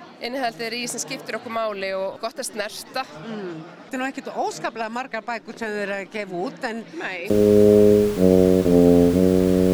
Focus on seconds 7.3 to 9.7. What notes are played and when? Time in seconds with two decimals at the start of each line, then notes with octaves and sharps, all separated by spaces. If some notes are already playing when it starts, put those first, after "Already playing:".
Already playing: G#2
8.17 F#2
8.65 F2
9.13 F#2